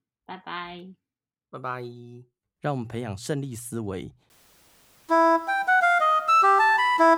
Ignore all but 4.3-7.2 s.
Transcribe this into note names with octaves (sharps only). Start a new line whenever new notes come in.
E4
G5
F#5
F5
D#5
E6
G4
A5
B5
E4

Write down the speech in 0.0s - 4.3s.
拜拜，拜拜。让我们培养胜利思维，